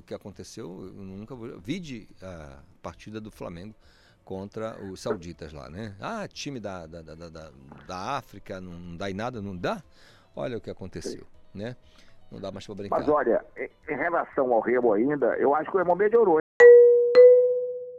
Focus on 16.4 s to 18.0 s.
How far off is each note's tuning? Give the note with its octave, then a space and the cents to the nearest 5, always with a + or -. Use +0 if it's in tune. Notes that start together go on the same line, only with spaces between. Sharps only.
B4 -45
B4 +10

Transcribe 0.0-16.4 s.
que aconteceu, eu nunca vou. Vide a partida do Flamengo contra os sauditas lá, né? Ah, time da, da, da, da, da- África, não, não dá em nada, não dá? Olha o que aconteceu, né? Não dá mais para brincar. Mas olha, em, em relação ao Remo ainda, eu acho que o Remo melhorou